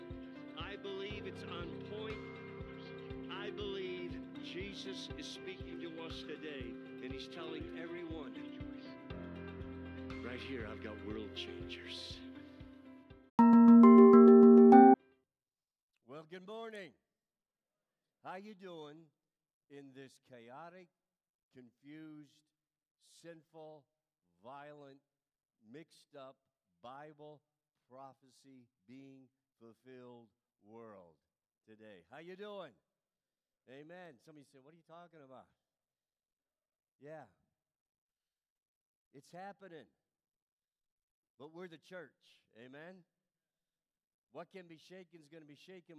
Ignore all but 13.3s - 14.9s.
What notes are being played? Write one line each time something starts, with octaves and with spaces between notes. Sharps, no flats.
A#3 A#5
A#3
A#3
G4 C6
G4
A#3
G4
A#3
G4
C4 G5